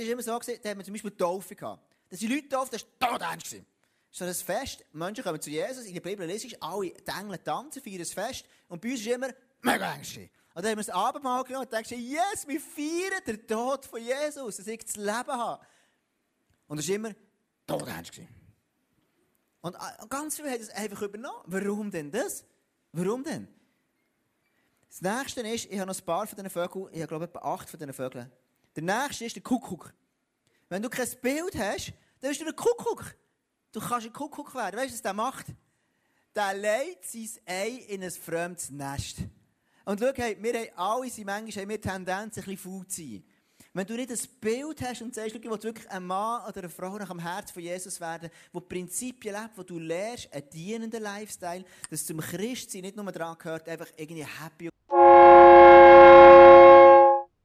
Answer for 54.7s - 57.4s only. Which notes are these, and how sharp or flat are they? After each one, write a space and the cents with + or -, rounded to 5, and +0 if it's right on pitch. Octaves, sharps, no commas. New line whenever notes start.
F4 +0 C#5 -45 G#5 +0